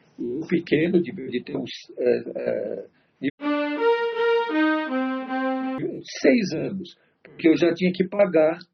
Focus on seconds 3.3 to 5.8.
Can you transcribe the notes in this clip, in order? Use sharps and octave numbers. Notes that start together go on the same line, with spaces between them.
D4
A#4
A#4
D#4
C4
C4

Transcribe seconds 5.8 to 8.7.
seis anos, porque eu já tinha que pagar